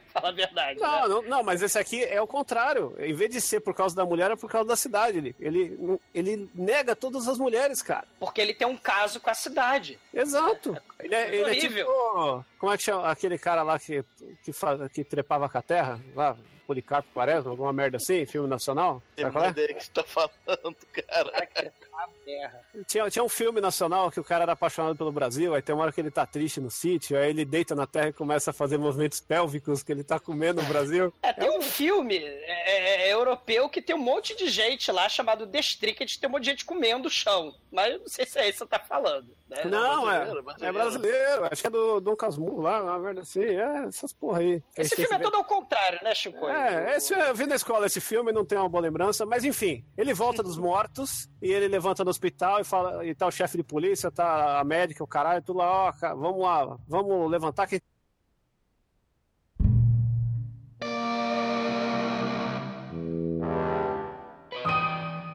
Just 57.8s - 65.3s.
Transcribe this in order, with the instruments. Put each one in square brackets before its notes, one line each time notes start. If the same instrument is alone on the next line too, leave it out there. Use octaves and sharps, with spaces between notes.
[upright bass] A#2 C#3
[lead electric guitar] C2 D5 [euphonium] A#3
[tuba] E2
[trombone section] C#2 G2
[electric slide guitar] B4 C#5 D#5
[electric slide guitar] E3 D5 G5 [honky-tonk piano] D#6 D#7